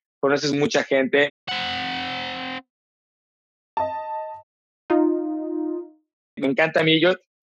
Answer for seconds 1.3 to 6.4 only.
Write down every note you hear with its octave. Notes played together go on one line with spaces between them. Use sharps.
C4 F#5
D#5 A5
D#4 F4